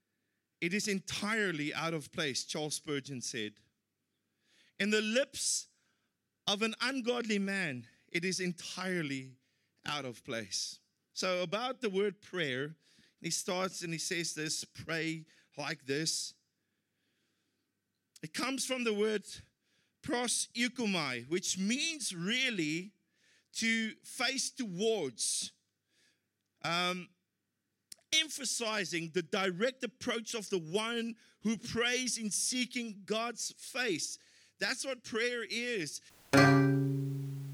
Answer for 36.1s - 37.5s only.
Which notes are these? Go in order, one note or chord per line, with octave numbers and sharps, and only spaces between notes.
C#3 G4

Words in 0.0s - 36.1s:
it is entirely out of place, Charles Spurgeon said. In the lips of an ungodly man, it is entirely out of place. So, about the word prayer, he starts and he says this pray like this. It comes from the word proseuchomai, which means really to face towards. Um, emphasizing the direct approach of the one who prays in seeking God's face. That's what prayer is.